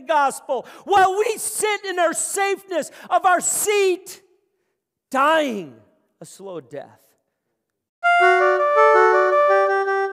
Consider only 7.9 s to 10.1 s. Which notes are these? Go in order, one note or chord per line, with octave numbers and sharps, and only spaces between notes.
F5
F#4
D5
D5
A4
F#4
D5
D5
G4
G4
G4